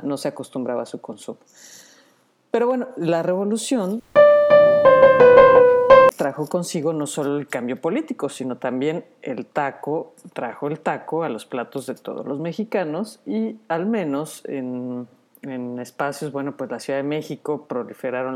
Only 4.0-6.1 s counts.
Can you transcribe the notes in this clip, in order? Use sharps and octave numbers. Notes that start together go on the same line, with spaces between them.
D5
D5
C5
C5
B4
C5
B4
C5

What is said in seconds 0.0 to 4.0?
no se acostumbraba a su consumo. Pero bueno, la revolución